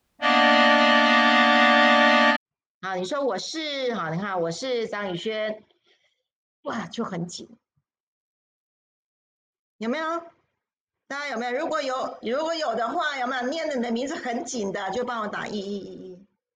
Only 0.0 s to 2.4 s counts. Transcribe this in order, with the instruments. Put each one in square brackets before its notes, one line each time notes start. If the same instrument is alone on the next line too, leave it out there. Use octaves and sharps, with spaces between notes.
[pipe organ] A#3 B3 D4 D5 D#5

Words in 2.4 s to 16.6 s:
好，你说我是，好，你看我是张宇轩，哇，就很紧，有没有？大家有没有？如果有，如果有的话，有没有念的你的名字很紧的，就帮我打一一一一。